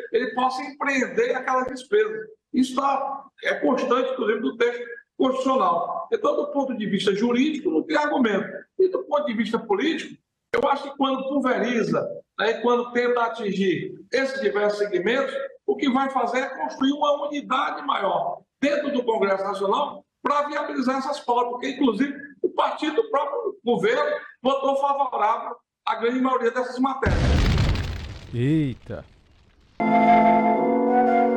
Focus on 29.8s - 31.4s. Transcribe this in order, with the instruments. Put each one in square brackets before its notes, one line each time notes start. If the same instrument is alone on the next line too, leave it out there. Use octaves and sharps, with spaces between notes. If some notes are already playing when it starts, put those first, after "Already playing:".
Already playing: [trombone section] E3 A3 C4 F4 A4 [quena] F5
[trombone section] A#3 C#4 F#4 B4
[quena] F#5
F5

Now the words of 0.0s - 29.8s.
ele possa empreender aquelas despesas. Isso tá, é constante, inclusive, do texto constitucional. Então, do ponto de vista jurídico, não tem argumento. E do ponto de vista político, eu acho que quando pulveriza, né, quando tenta atingir esses diversos segmentos, o que vai fazer é construir uma unidade maior dentro do Congresso Nacional para viabilizar essas pautas, porque, inclusive, o partido do próprio governo votou favorável à grande maioria dessas matérias. Eita!